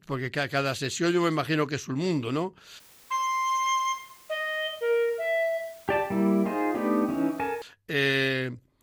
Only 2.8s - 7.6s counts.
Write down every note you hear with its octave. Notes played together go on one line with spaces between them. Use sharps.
C6
D#5
A#4
E5
G4 D5 A5
G3 A#3 E4
D#4 F4 G#4 C5 D#5
A3 B3 D4 D#4 G4
E3 C#4 D#4
A4 A#4 G#5 A5